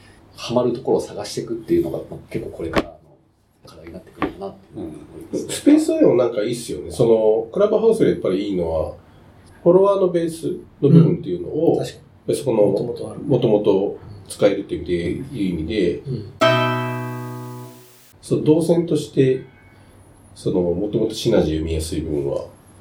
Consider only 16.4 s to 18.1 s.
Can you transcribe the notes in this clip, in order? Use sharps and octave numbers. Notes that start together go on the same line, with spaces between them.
B2 D#4 E5